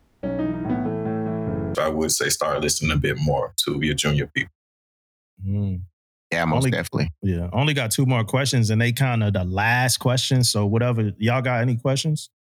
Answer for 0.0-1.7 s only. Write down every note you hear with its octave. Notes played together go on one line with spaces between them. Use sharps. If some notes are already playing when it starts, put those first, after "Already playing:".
B1 C#4
D#4
E3
D#4
A2 B3
E3 A3
A2
E3
F#1